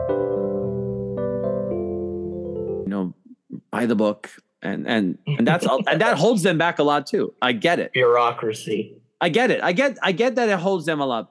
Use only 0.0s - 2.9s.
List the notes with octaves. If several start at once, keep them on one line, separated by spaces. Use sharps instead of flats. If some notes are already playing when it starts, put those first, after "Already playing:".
Already playing: E2 B2 C5 D5 E5 F5
D4 G4 B4
G3
B2
B1
B3 B4 D5
G3 C5 E5
F2 F4 A4
G1
E3
C5
B4
C3 A4
G4